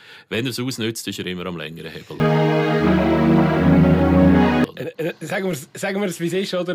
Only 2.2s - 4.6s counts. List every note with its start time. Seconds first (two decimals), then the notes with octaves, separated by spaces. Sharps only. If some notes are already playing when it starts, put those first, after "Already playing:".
Already playing: D#3 A#3 D#4 G#4
2.79 D#2 D#3 F#3 A#3 E4
3.54 E2 D#3 F#3 C#4
4.29 D#3 F#3 B3 D#4 G#4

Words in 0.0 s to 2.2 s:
wenn er es ausnützt, ist er immer am längeren Hebel.